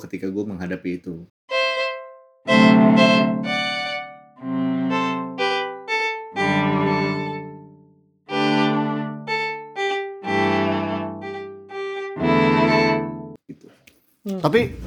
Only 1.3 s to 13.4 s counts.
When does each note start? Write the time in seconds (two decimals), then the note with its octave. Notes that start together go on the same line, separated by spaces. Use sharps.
1.51 C5 E5
2.48 D2 C3 F#3 A3 C5 E5
2.97 C5 E5
3.45 D5 F#5
4.42 C3 F#3 C4
4.90 A4 C5
5.39 G4 B4
5.88 A4
6.36 F#2 D3 G3 G4
6.84 A4
8.31 D3 A3 D4 G4 B4
9.27 A4
9.76 G4
10.25 G2 E3 A3 G4
11.22 G4
11.71 G4
12.18 E2 D3 A3 E4
12.67 A4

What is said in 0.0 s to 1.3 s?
ketika gua menghadapi itu